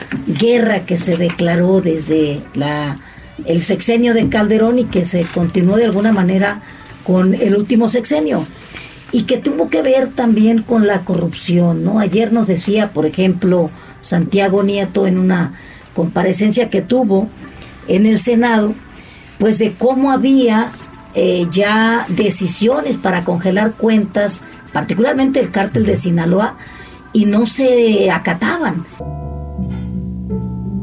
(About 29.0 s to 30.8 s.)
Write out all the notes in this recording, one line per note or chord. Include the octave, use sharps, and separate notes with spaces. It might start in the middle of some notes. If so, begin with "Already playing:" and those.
Already playing: D2 D3 A3 B4 E5 F5
D2
B1
B1
B1 A4
G3